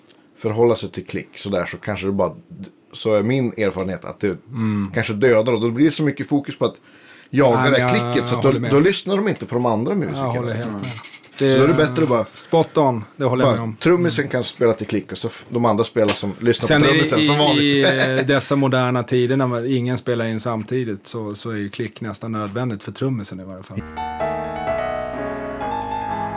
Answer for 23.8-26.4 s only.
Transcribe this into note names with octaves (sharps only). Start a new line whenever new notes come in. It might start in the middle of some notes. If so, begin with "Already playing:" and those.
Already playing: D#2
F#5 A5
D#3 A3 E5 G#5
G#5
F#5
B1 E5
D#5 F#5
B2 G#3 C#4
G#1 G#5
A5
G#5
A5
G#5
G#2 E3 A5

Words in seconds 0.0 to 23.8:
förhålla sig till klick sådär så kanske det bara, så är min erfarenhet att det kanske dödar och då blir det så mycket fokus på att jaga Nej, det jag- klicket så jag då, då lyssnar de inte på de andra Jag musikerna. håller helt med. Så då är det bättre att bara, Spot on, det håller jag med om. trummisen kan spela till klick och så de andra spelar som lyssnar Sen på trummisen det som vanligt. i eh, dessa moderna tider när ingen spelar in samtidigt så, så är ju klick nästan nödvändigt för trummisen i varje fall.